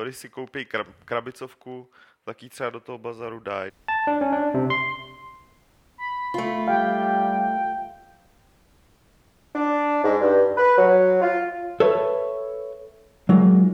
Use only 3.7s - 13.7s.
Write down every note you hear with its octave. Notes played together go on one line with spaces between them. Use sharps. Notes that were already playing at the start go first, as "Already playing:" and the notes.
A5
D4
C#4
D4
C3
C6
B5
A3 F4
G3 G4 F5 G5
D4
G#2
G2
B4
F#3
F4
A4 B4 C#5 E5
F#3 G#3 A#3 D#4 F4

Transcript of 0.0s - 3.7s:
Když si koupí krab, krabicovku, tak ji třeba do toho bazaru dají.